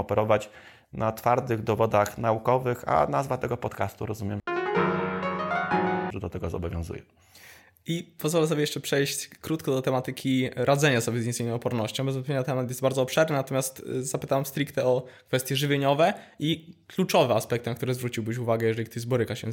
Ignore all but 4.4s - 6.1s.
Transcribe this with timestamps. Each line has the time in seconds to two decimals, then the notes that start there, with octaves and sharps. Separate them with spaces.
4.47 F4
4.56 F#4
4.66 G#4
4.75 G#1 F#2 F3 A#4
4.99 A#4
5.23 C#5
5.39 D#5
5.51 F5
5.55 F#5
5.71 A#1 G#2 F#3 G#5
5.87 F#5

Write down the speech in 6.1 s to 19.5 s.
że do tego zobowiązuje. I pozwolę sobie jeszcze przejść krótko do tematyki radzenia sobie z insulinoopornością. Bez wątpienia temat jest bardzo obszerny, natomiast y, zapytam stricte o kwestie żywieniowe i kluczowe aspekty, na które zwróciłbyś uwagę, jeżeli ktoś boryka się